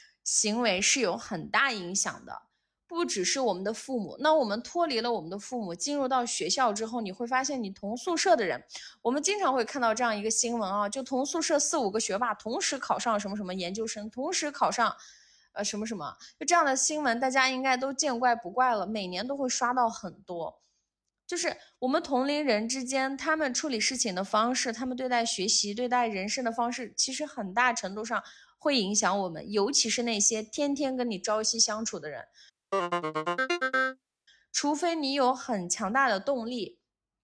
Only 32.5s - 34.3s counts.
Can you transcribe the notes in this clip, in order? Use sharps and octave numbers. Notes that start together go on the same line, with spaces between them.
G3
F3
F3
D#3
D#3
F3
C4
F4
C4
C4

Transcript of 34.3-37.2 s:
除非你有很强大的动力